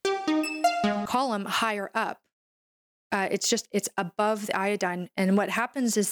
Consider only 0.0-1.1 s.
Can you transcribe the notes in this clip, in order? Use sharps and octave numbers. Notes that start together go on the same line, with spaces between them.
G4
D#4
E7
F5
G#3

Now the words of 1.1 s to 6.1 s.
column higher up uh, it's just it's above the iodine and what happens is